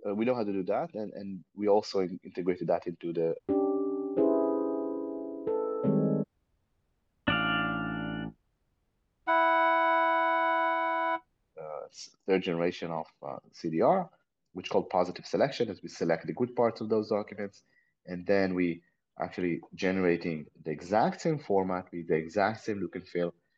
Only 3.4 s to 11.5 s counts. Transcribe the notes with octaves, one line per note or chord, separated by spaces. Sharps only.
C#4 D4 G4
C#4 E4 G#4 B4 C5
A4 B4
D#3 G3 G#3 C4 C#5
A1 D4 D5 F5
E4 F#5